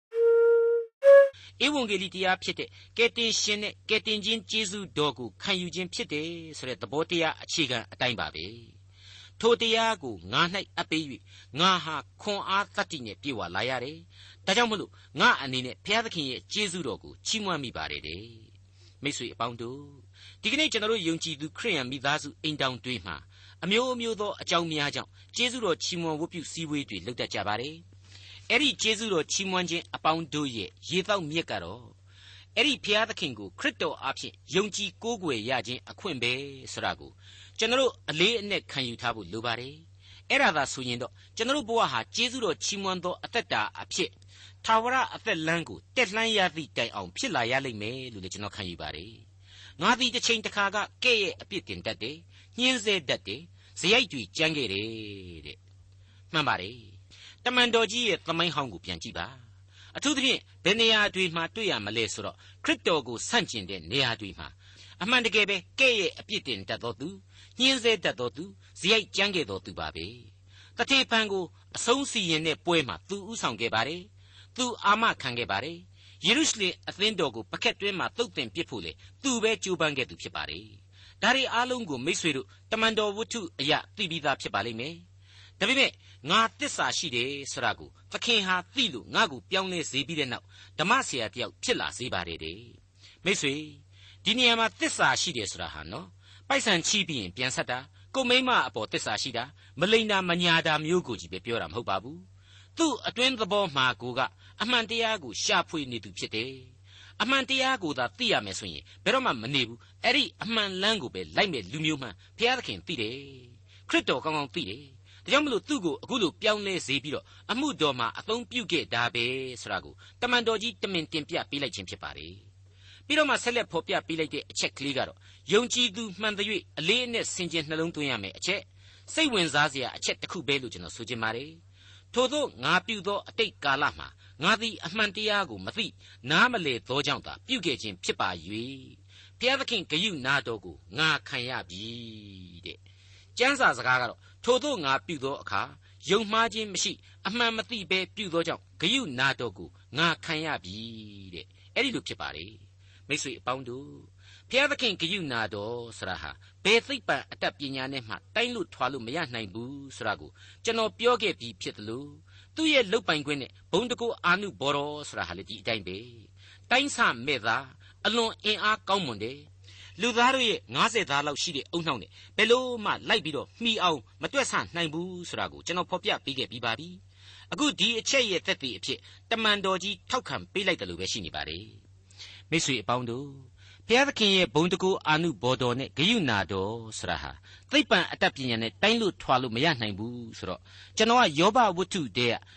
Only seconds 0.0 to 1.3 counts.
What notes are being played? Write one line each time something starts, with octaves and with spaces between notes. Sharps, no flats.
A#4
C#5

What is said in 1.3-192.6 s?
ဧဝံဂေလိတရားဖြစ်တဲ့ကယ်တင်ရှင်နဲ့ကယ်တင်ခြင်းကျေးဇူးတော်ကိုခံယူခြင်းဖြစ်တယ်ဆိုတဲ့သဘောတရားအခြေခံအတိုင်းပါပဲထိုတရားကိုငါ၌အပ်ပေး၍ငါဟာခွန်အားတတ္တိနဲ့ပြေဝလာရတယ်ဒါကြောင့်မလို့ငါအနေနဲ့ဘုရားသခင်ရဲ့ကျေးဇူးတော်ကိုချီးမွမ်းမိပါတယ်တဲ့မိတ်ဆွေအပေါင်းတို့ဒီကနေ့ကျွန်တော်တို့ယုံကြည်သူခရိယန်မိသားစုအိမ်တောင်တွေမှာအမျိုးအမျိုးသောအကြောင်းများကြောင့်ကျေးဇူးတော်ချီးမွမ်းဝတ်ပြုစည်းဝေးတွေလုပ်တတ်ကြပါတယ်အဲ့ဒီကျေးဇူးတော်ချီးမွမ်းခြင်းအပေါင်းတို့ရဲ့ရေတောက်မြစ်ကတော့အဲ့ဒီဘုရားသခင်ကိုခရစ်တော်အားဖြင့်ယုံကြည်ကိုးကွယ်ရခြင်းအခွင့်ပဲဆိုတာကိုကျွန်တော်တို့အလေးအနက်ခံယူထားဖို့လိုပါတယ်အဲ့ဒါသာဆိုရင်တော့ကျွန်တော်တို့ဘဝဟာကျေးဇူးတော်ချီးမွမ်းသောအသက်တာအဖြစ်ထာဝရအသက်လမ်းကိုတက်လှမ်းရသည့်တိုင်အောင်ဖြစ်လာရလိမ့်မယ်လို့လည်းကျွန်တော်ခံယူပါတယ်ငါသည်တစ်ချိန်တစ်ခါကကဲ့ရဲ့အပြစ်တင်တတ်တယ်ညှင်းဆဲတတ်တယ်ဇယိုက်တွေကြမ်းခဲ့တယ်တဲ့မှန်ပါတယ်တမန်တော်ကြီးရဲ့သမိုင်းဟောင်းကိုပြန်ကြည့်ပါအထူးသဖြင့်ဘယ်နေရာတွေမှာတွေ့ရမလဲဆိုတော့ခရစ်တော်ကိုဆန့်ကျင်တဲ့နေရာတွေမှာအမှန်တကယ်ပဲကဲ့ရဲ့အပြစ်တင်တတ်တော်သူညှင်းဆဲတတ်တော်သူဇယိုက်ကြမ်းခဲ့တော်သူပါပဲတထေဖန်ကိုအဆုံးစီရင်တဲ့ပွဲမှာသူဥဆောင်ခဲ့ပါတယ်သူအာမခံခဲ့ပါတယ်ယေရုရှလင်အသင်းတော်ကိုပကက်တွင်းမှာတုတ်တင်ပစ်ဖို့လေသူပဲကြိုးပမ်းခဲ့သူဖြစ်ပါတယ်ဒါတွေအားလုံးကိုမိษွေတို့တမန်တော်ဝတ္ထုအရာသိပြီးသားဖြစ်ပါလိမ့်မယ်ဒါပေမဲ့ငါတစ္ဆာရှိတယ်ဆိုတာကိုသခင်ဟာသိလို့ငါ့ကိုပြောင်းလဲစေပြီးတဲ့နောက်ဓမ္မဆရာတယောက်ဖြစ်လာစေပါတယ်တဲ့မိษွေဒီနေရာမှာတစ္ဆာရှိတယ်ဆိုတာဟာနော်ပိုက်ဆံချီးပြီးရင်ပြန်ဆက်တာကိုမိမအပေါ်တစ္ဆာရှိတာမလိန်တာမညာတာမျိုးကိုကြီးပဲပြောတာမဟုတ်ပါဘူးသူ့အတွင်းသဘောမှာကိုကအမှန်တရားကိုရှာဖွေနေသူဖြစ်တယ်အမှန်တရားကိုသာသိရမယ်ဆိုရင်ဘယ်တော့မှမနေဘူးအဲ့ဒီအမှန်လမ်းကိုပဲလိုက်မဲ့လူမျိုးမှန်ဘုရားသခင်သိတယ်ခရစ်တော်ကောင်းကောင်းသိတယ်ဒါကြောင့်မလို့သူ့ကိုအခုလိုပြောင်းလဲစေပြီးတော့အမှုတော်မှာအသုံးပြုခဲ့တာပဲဆိုတာကိုတမန်တော်ကြီးတမင်တင်ပြပေးလိုက်ခြင်းဖြစ်ပါတယ်ပြီးတော့မှဆက်လက်ဖော်ပြပေးလိုက်တဲ့အချက်ကလေးကတော့ယုံကြည်သူမှန်တဲ့၍အလေးအနက်ဆင်ခြင်နှလုံးသွင်းရမယ်အချက်စိတ်ဝင်စားစရာအချက်တစ်ခုပဲလို့ကျွန်တော်ဆိုချင်ပါတယ်ထို့သောငါပြုသောအတိတ်ကာလမှာငါသည်အမှန်တရားကိုမသိနားမလေသောကြောင့်သာပြုခဲ့ခြင်းဖြစ်ပါ၍ဘုရားသခင်ဂယုနာတော်ကိုငါခံရပြီတဲ့ကျမ်းစာစကားကတော့ထို့သောငါပြုသောအခါယုံမှားခြင်းမရှိအမှန်မသိဘဲပြုသောကြောင့်ဂယုနာတော်ကိုငါခံရပြီတဲ့အဲ့ဒီလိုဖြစ်ပါလေမိတ်ဆွေအပေါင်းတို့ဘုရားသခင်ဂယုနာတော်ဆရာဟာဘယ်သိပ္ပံအတတ်ပညာနဲ့မှတိုင်းလို့ထွာလို့မရနိုင်ဘူးဆိုတာကိုကျွန်တော်ပြောခဲ့ပြီးဖြစ်တယ်လို့သူ့ရဲ့လုတ်ပိုင်ခွင့်နဲ့ဘုံတကူအာနုဘော်တော်ဆိုတာဟာလေဒီအတိုင်းပဲတိုင်းဆမဲ့သာအလွန်အင်အားကောင်းမွန်တယ် လူသားတို့ရဲ့90သားလောက်ရှိတဲ့အုံနှောက်နဲ့ဘယ်လို့မှလိုက်ပြီးတော့မှီအောင်မတွက်ဆနိုင်ဘူးဆိုတာကိုကျွန်တော်ဖော်ပြပေးခဲ့ပြီးပါပြီ အခုဒီအချက်ရဲ့သက်သေအဖြစ်တမန်တော်ကြီးထောက်ခံပေးလိုက်တယ်လို့ပဲရှိနေပါတယ်မိတ်ဆွေအပေါင်းတို့ဘုရားသခင်ရဲ့ဘုံတကူအာနုဘော်တော်နဲ့ဂယုဏတော်ဆိုတာဟာသိပ္ပံအတတ်ပညာနဲ့တိုင်းလို့ထွာလို့မရနိုင်ဘူးဆိုတော့ကျွန်တော်ကယောဘဝတ္ထုတည်း